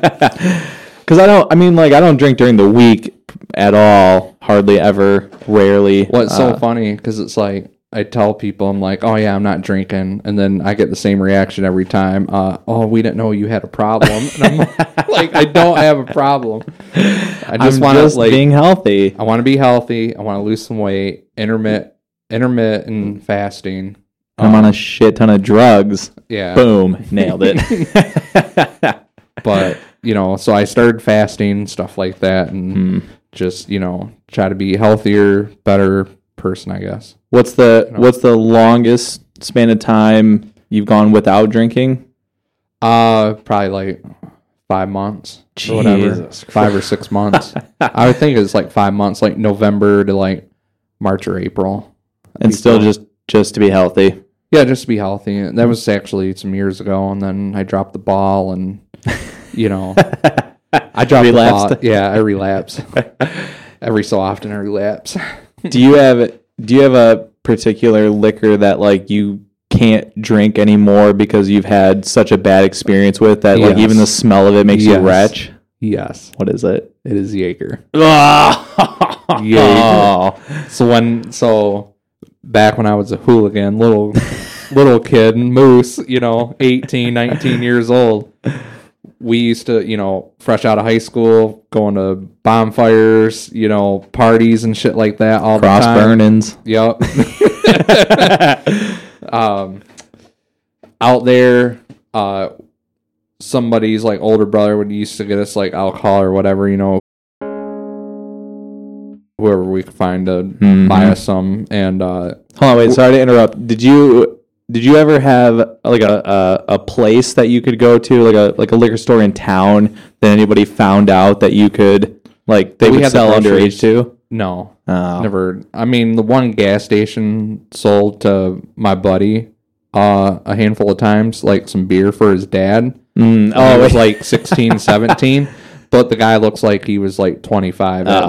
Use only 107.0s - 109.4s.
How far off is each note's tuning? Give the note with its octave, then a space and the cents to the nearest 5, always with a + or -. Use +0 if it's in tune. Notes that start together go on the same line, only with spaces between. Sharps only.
G#3 +0 C#4 +0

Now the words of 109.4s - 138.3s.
whoever we could find to buy us some. And uh, Hold on, wait. Sorry to interrupt. Did you did you ever have like a, a, a place that you could go to, like a like a liquor store in town that anybody found out that you could like they We would had the sell groceries. underage to? no, Oh. never. I mean, the one gas station sold to my buddy uh, a handful of times, like some beer for his dad. Mm, Oh, it was like 16, 17. But the guy looks like he was like 25 at Oh.